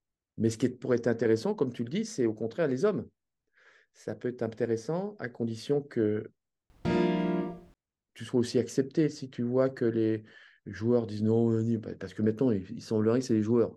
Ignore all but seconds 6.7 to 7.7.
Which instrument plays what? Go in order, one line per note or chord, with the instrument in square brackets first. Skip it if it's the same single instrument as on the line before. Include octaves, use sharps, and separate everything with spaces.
[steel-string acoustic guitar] F3 G3 A#3 D4 E4 F4